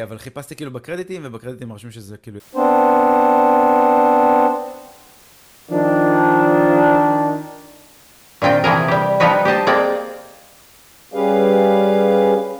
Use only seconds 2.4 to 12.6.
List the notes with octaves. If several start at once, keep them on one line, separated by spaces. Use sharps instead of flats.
B3 C4 D4 C5
D#3 F3 D4
A#2 D#3 C4 F4 G5
C3 E3 F3 G#4 A#4
G3 G4
F3 G3 B3 D#4 F#4 B4
G4 C5 D#5 A5
G#3 A#3 C4 D5
G3 C#4 G4 G#4 B4 F5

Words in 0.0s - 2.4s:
אבל חיפשתי כאילו בקרדיטים, ובקרדיטים רשום שזה כאילו